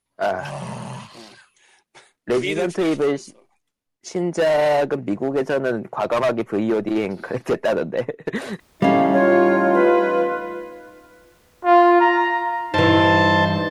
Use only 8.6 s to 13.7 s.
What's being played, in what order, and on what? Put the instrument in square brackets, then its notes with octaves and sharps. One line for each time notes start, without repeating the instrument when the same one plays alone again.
[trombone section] A1 A2 D#4 [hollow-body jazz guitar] G3 C#4 [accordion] A3 [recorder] F5
[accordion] F4 [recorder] C#5
[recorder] B4
[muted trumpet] F4
A#5
[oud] G2 E3 [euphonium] D#4 [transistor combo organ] C5 A5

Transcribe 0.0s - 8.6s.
아. Resident Evil 시- 신작은 미국에서는 과감하게 VOD행 됐다던데.